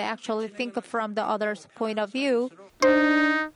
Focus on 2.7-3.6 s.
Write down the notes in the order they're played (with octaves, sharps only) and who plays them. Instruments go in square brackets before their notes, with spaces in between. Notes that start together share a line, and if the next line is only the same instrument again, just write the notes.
[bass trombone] D4 [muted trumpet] D#4 [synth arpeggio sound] C5